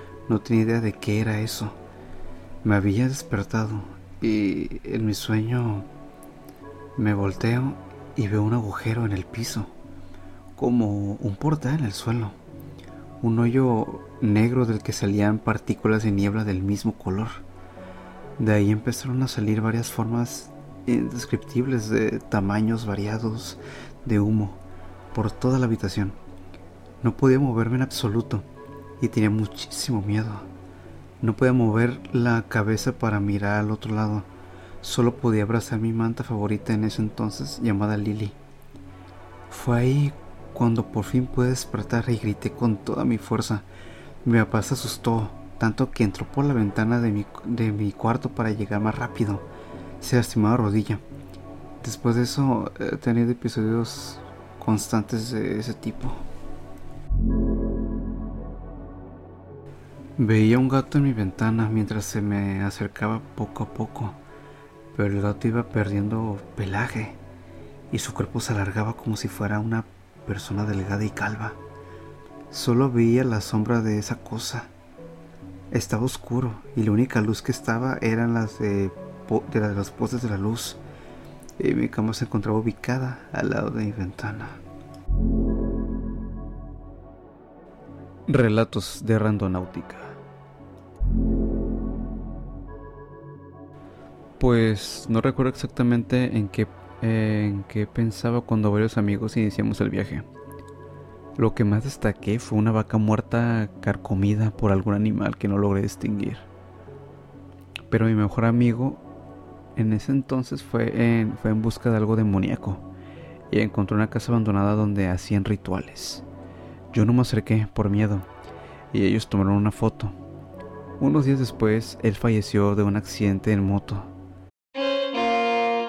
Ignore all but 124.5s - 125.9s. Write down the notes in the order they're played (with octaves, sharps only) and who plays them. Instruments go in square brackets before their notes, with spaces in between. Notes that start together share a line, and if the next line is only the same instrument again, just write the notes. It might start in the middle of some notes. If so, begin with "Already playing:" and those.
[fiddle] C#4 C5
[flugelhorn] A#3 [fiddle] F4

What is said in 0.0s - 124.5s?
No tenía idea de qué era eso. Me había despertado y en mi sueño me volteo y veo un agujero en el piso, como un portal en el suelo, un hoyo negro del que salían partículas de niebla del mismo color. De ahí empezaron a salir varias formas indescriptibles de tamaños variados de humo por toda la habitación. No podía moverme en absoluto y tenía muchísimo miedo. No podía mover la cabeza para mirar al otro lado Solo podía abrazar mi manta favorita en ese entonces llamada Lily. Fue ahí cuando por fin pude despertar y grité con toda mi fuerza. Mi papá se asustó, tanto que entró por la ventana de mi, de mi cuarto para llegar más rápido. Se lastimó la rodilla. Después de eso he tenido episodios constantes de ese tipo. Veía un gato en mi ventana mientras se me acercaba poco a poco pero el gato iba perdiendo pelaje y su cuerpo se alargaba como si fuera una persona delgada y calva. Solo veía la sombra de esa cosa. Estaba oscuro y la única luz que estaba eran las de, de las postes de la luz. Y mi cama se encontraba ubicada al lado de mi ventana. Relatos de Randonáutica. Pues no recuerdo exactamente en qué, en qué pensaba cuando varios amigos iniciamos el viaje. Lo que más destaqué fue una vaca muerta carcomida por algún animal que no logré distinguir. Pero mi mejor amigo en ese entonces fue en, fue en busca de algo demoníaco y encontró una casa abandonada donde hacían rituales. Yo no me acerqué por miedo y ellos tomaron una foto. Unos días después, él falleció de un accidente en moto